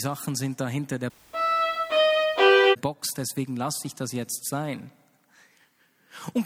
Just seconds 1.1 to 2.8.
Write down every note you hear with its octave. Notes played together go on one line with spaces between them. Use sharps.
E5
D#5
G4 B4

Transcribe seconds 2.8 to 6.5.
Box, deswegen lasse ich das jetzt sein. Und